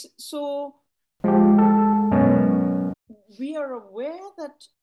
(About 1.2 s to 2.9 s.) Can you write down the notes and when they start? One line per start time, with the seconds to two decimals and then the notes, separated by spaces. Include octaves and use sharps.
1.24 F3 G#3 G4
1.58 A4
2.11 F#2 B2 C#4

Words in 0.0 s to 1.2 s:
so